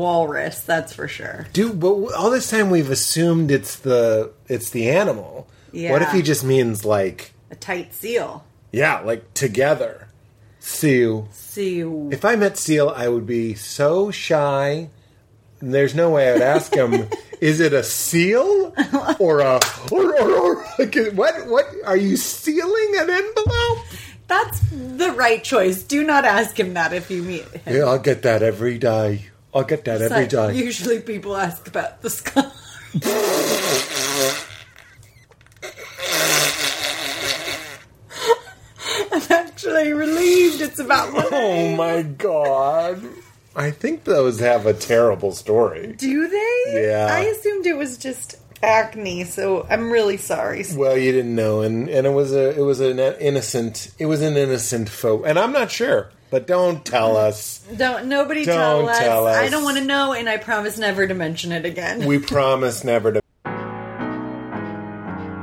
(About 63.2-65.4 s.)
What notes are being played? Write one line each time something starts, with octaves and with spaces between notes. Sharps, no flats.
A1 A2 F#3 B3
B1 B2 A3 D#4
G#2 E3 G#3 D#4
F#1 F#2 D#3 G#3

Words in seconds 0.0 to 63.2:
walrus, that's for sure. Dude, but all this time we've assumed it's the it's the animal. Yeah. What if he just means like A tight seal. yeah, like together? Seal. Seal. If I met Seal, I would be so shy. There's no way I would ask him. is it a seal or a or, or, or like, what? What are you sealing an envelope? That's the right choice. Do not ask him that if you meet him. Yeah, I'll get that every day. I'll get that every like, day. Usually people ask about the scar. I'm actually relieved it's about Oh my god! I think those have a terrible story. Do they? Yeah. I assumed it was just acne, so I'm really sorry. Well, you didn't know, and, and it was a it was an innocent it was an innocent folk, and I'm not sure, but don't tell us. Don't nobody Don't tell, us. tell us. I don't want to know, and I promise never to mention it again. We promise never to